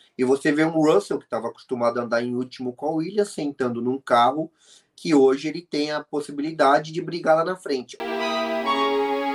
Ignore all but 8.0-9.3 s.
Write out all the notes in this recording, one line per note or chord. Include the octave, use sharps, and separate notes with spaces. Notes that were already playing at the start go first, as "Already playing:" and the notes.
Already playing: A#3 E4 G4
B5 D#6
C#4 G#4 A#5 C#6